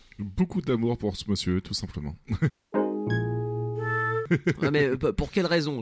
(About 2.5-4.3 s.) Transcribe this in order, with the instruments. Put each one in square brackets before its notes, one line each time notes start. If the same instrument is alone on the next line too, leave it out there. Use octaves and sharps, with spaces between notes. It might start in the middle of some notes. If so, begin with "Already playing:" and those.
[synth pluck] G#3 D#4 C5 [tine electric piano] C4 F#4 A#4 [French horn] G#4
[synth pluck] A#1 G#6 [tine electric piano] A#2 E4
[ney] A4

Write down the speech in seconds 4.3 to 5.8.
Ouais, Mais pour quelle raison?